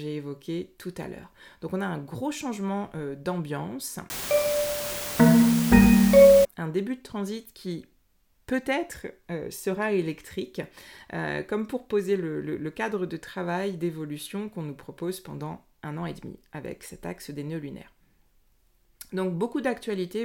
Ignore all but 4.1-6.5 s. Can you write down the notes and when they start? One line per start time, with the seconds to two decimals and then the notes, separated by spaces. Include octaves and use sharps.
4.31 D5
5.19 E3 A#3
5.72 G#1 G3 A#3 A#6 D#7
6.13 C#5